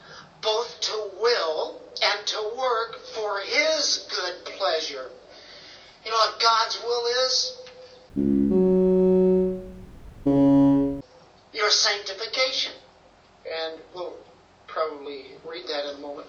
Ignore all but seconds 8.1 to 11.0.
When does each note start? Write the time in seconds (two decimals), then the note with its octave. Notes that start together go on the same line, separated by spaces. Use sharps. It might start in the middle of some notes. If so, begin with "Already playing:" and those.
8.16 C#2
8.50 F#3
10.26 C#3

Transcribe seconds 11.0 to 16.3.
Your sanctification. And we'll probably read that in a moment.